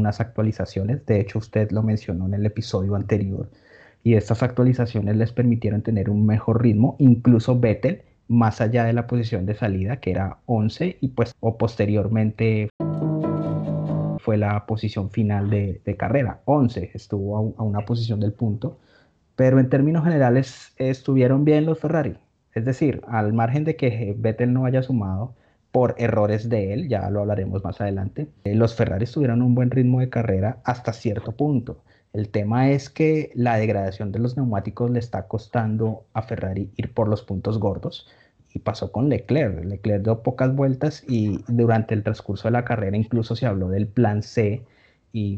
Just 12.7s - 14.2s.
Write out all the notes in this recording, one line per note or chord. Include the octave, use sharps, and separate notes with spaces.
G#1 E4
D#3
G#1 E4
G#1
G#1
G#1